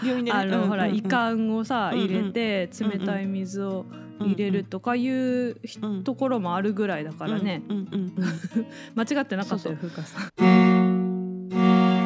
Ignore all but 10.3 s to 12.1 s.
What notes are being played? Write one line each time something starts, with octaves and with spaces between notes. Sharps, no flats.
F#3 A#3
F#3 A#3